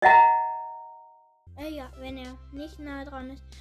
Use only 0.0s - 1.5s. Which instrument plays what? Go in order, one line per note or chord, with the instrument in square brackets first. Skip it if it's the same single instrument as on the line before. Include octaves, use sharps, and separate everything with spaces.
[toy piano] D#5 E5 F#5 A#5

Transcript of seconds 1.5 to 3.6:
Äh, ja, wenn er nicht nah dran ist,